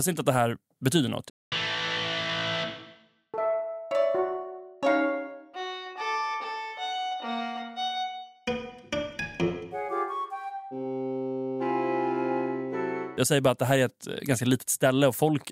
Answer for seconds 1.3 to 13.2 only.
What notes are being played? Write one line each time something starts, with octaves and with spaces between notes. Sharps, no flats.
E3 A3
A4 E5
C#5 D5 E5
F#4
C#4 D#4 G4 C#5 F5
F#4
A4 D6
A4
F#5
A#3 F#5
F#5
B3
D4
G#5
F2
G#4 C#5 F#5
F4 G4 G#4 D6
C#6
G5
C3
C4 E4 F4 G#5
F#3 E4 F#4 A4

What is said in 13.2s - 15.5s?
Jag säger bara att det här är ett ganska litet ställe och folk